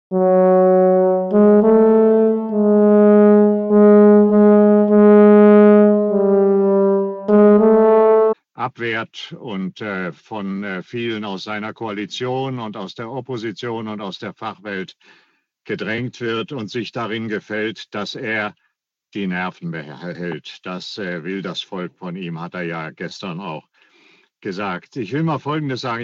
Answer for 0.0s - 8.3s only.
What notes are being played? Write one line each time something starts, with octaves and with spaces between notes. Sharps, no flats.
F#3
G#3
A3
G#3
G#3
G#3
G#3
G3
G#3
A3